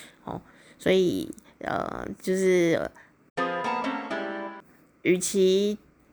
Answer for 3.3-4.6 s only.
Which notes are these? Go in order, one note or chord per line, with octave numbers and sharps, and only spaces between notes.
F3 C4 F4 G#4 B4 C5
A#3 B3 A5 A#5
A3 A#3 C4 C#4
G3 G#3 E4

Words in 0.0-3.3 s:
哦，所以。呃，就是，